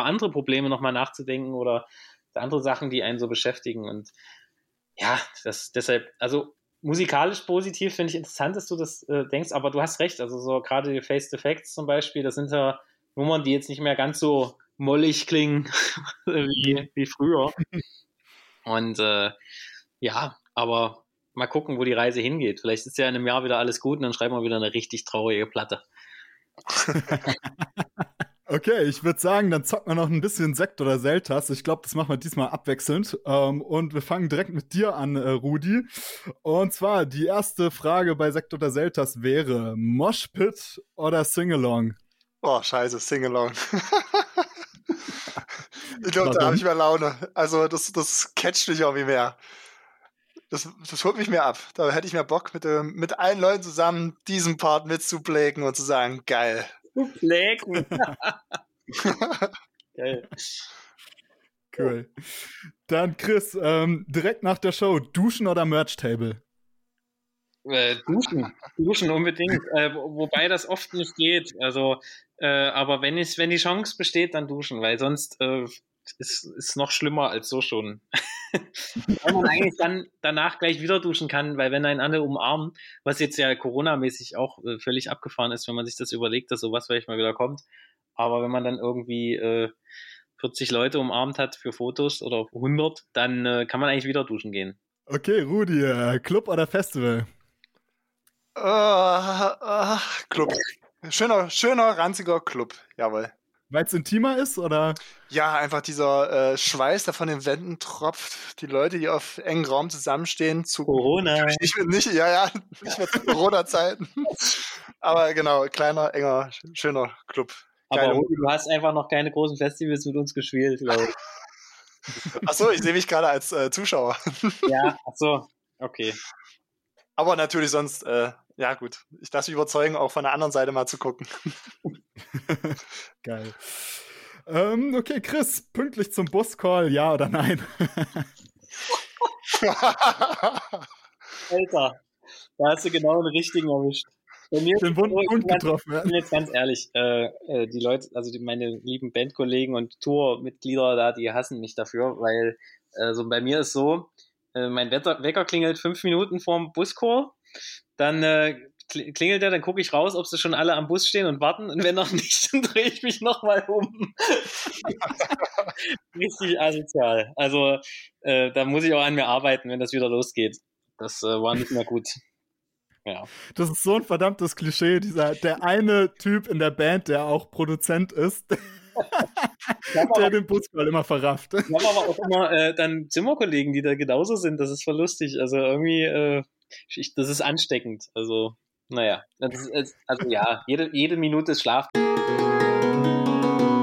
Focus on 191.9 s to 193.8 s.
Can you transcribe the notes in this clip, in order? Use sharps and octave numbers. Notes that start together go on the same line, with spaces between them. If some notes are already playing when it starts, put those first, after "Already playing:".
A#3 G#4
G#4
B2
G#4
G#3 A#4
B3
C#3
D#4
A#3 C#4
B3
B2 B3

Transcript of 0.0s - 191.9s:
andere Probleme nochmal nachzudenken oder andere Sachen, die einen so beschäftigen. Und ja, das deshalb, also musikalisch positiv finde ich interessant, dass du das äh, denkst, aber du hast recht, also so gerade die Face Effects zum Beispiel, das sind ja Nummern, die jetzt nicht mehr ganz so mollig klingen wie, wie früher. Und äh, ja, aber mal gucken, wo die Reise hingeht. Vielleicht ist ja in einem Jahr wieder alles gut und dann schreiben wir wieder eine richtig traurige Platte. Okay, ich würde sagen, dann zocken wir noch ein bisschen Sekt oder Seltas. Ich glaube, das machen wir diesmal abwechselnd. Ähm, und wir fangen direkt mit dir an, äh, Rudi. Und zwar, die erste Frage bei Sekt oder Seltas wäre Moshpit oder Singalong? Oh, scheiße, Singalong. ich glaube, da habe ich mehr Laune. Also, das, das catcht mich irgendwie mehr. Das, das holt mich mehr ab. Da hätte ich mehr Bock, mit, ähm, mit allen Leuten zusammen diesen Part mitzublägen und zu sagen, geil. Plägen. Geil. Cool. Dann Chris, ähm, direkt nach der Show, Duschen oder Merch-Table? Äh, duschen, duschen unbedingt, äh, wobei das oft nicht geht. Also, äh, aber wenn es, wenn die Chance besteht, dann duschen, weil sonst äh, ist ist noch schlimmer als so schon. weil man eigentlich dann danach gleich wieder duschen kann, weil wenn einen alle umarmen, was jetzt ja Corona-mäßig auch äh, völlig abgefahren ist, wenn man sich das überlegt, dass sowas vielleicht mal wieder kommt. Aber wenn man dann irgendwie äh, 40 Leute umarmt hat für Fotos oder 100, dann äh, kann man eigentlich wieder duschen gehen. Okay, Rudi, äh, Club oder Festival? Uh, uh, Club. Schöner, schöner, ranziger Club, jawohl. Weil es intimer ist, oder? Ja, einfach dieser äh, Schweiß, der von den Wänden tropft. Die Leute, die auf engen Raum zusammenstehen. Zu Corona. Nicht, nicht, ja, ja, nicht mehr zu Corona-Zeiten. Aber genau, kleiner, enger, schöner Club. Aber Geile du hast einfach noch keine großen Festivals mit uns gespielt, glaube ich. Ach so, ich sehe mich gerade als äh, Zuschauer. ja, ach so, okay. Aber natürlich sonst, äh, ja gut, ich lasse mich überzeugen, auch von der anderen Seite mal zu gucken. Geil. Ähm, okay, Chris, pünktlich zum Buscall, ja oder nein? Alter, da hast du genau den richtigen erwischt. Bei mir den wunden Punkt getroffen. Ich bin jetzt ganz ehrlich, äh, äh, die Leute, also die, meine lieben Bandkollegen und Tourmitglieder da, die hassen mich dafür, weil äh, so bei mir ist so, äh, mein Wetter, Wecker klingelt fünf Minuten vorm Buschor, dann äh, klingelt er, dann gucke ich raus, ob sie schon alle am Bus stehen und warten und wenn noch nicht, dann drehe ich mich nochmal um. Richtig asozial. Also äh, da muss ich auch an mir arbeiten, wenn das wieder losgeht. Das äh, war nicht mehr gut. Ja. Das ist so ein verdammtes Klischee, dieser der eine Typ in der Band, der auch Produzent ist. der den Buscall immer verrafft. Wir haben aber auch immer äh, dann Zimmerkollegen, die da genauso sind. Das ist voll lustig. Also irgendwie, äh, ich, das ist ansteckend. Also, naja. Ist, also ja, jede, jede Minute Schlaf